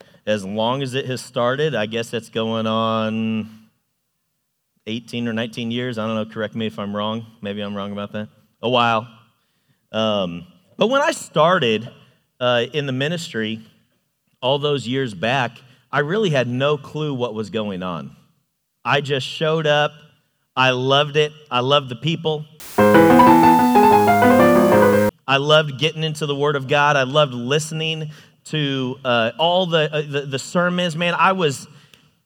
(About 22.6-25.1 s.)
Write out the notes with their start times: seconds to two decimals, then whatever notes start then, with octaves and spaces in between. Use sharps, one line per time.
22.78 G#2 C5
22.94 E3 B4
23.10 B3 C5
23.19 B5
23.26 E3 A5
23.43 B3 A5
23.59 B3
23.75 G#3 G#5
23.83 A5
23.91 G#2 G#5
24.07 G#2 F5
24.22 B3 B4
24.30 C5
24.39 F3 D5
24.55 G#1
24.72 G#2 C5
24.82 B4
24.93 C5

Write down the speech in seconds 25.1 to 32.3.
I loved getting into the Word of God. I loved listening to uh, all the, uh, the, the sermons. Man, I was.